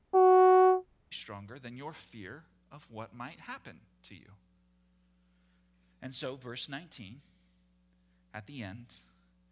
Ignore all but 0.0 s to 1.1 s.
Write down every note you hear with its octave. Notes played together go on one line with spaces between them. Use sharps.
F#4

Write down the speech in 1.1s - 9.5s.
stronger than your fear of what might happen to you. And so, verse 19, at the end,